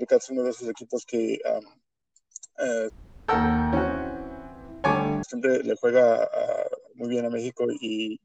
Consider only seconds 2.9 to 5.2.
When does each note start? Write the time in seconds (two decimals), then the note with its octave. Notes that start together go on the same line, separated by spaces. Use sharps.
3.28 D#2 A4 A#4 F#5 E6 G6
3.73 E3 C4 C#4 F#4
4.84 D3 G3 A3 C#5 G#5 D6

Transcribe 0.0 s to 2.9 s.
Rica es uno de esos equipos que um, eh,